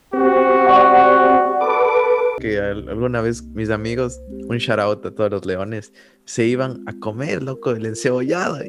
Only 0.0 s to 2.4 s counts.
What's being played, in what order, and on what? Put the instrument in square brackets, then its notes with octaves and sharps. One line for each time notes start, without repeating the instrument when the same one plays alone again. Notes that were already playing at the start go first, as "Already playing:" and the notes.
[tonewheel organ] C4 G4 [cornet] F#4
[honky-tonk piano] D5 F#5 C#6
[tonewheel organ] A4 B4 D6